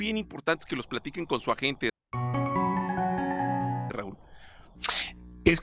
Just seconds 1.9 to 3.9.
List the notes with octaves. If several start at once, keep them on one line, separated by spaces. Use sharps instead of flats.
B2 C#6
C#4 C#6
C#6
F#3 B5
F#3 A5
G#5
F#3 F#5
C#4 G#5
A5
B2 G#5
B2